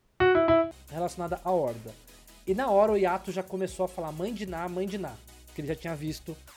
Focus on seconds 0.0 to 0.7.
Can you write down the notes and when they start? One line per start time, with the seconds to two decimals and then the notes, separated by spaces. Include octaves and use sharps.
0.20 F#4
0.35 E4
0.48 E4